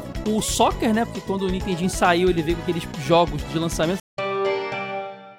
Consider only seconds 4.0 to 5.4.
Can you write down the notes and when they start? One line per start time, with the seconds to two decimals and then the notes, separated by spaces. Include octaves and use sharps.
4.18 G3
4.45 A#3 D4
4.72 G3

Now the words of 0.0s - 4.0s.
o Soccer, né? Porque quando o Nintendinho saiu, ele veio com aqueles jogos de lançamento.